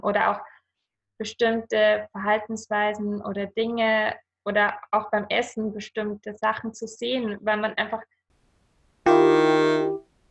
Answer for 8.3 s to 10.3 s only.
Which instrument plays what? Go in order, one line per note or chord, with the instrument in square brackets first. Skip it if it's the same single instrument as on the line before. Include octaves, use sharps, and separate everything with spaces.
[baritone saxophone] D#3 [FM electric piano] E4 G4 [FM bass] F4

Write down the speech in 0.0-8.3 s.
oder auch bestimmte Verhaltensweisen oder Dinge oder auch beim Essen bestimmte Sachen zu sehen, weil man einfach,